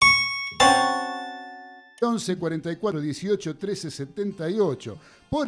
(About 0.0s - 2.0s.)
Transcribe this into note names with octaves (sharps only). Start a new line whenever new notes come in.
C#6
C4 C#4 F#4 A5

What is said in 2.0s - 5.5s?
11 44 18 13 78. Por